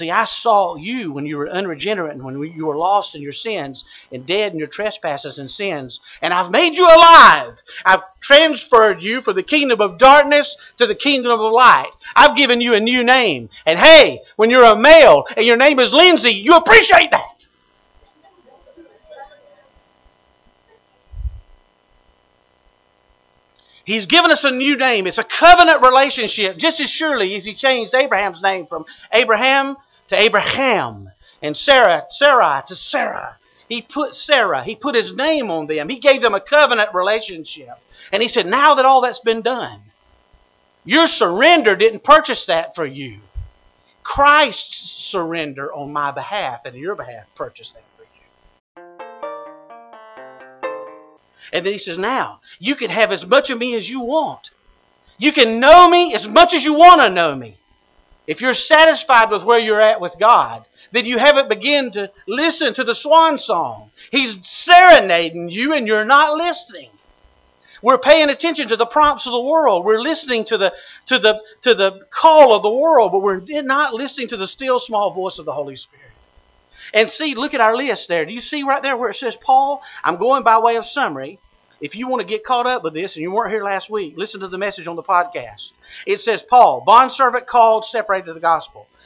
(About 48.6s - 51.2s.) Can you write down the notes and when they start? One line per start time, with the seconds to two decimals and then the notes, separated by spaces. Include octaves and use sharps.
48.77 F3
48.99 A#3 A4 C5
49.23 D#3 A#4 D5
49.46 D#3
49.70 A#3
49.93 A3
50.17 C3
50.40 C3
50.63 D#3 A4 C5
50.87 D#3